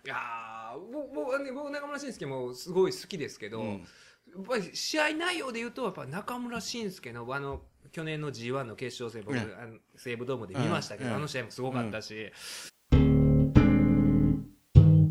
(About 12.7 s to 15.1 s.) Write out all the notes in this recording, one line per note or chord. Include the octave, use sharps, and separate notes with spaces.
D1 C4
D#1 G#3 C4 D4
G2 D#3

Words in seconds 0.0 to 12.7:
いやー僕僕僕中村慎介もすごい好きですけど、うんやっぱり試合内容で言うとやっぱ中村慎介のあの 去年の G1 の決勝戦僕、うんあの西武ドームで見ましたけど、うんあの試合もすごかったし、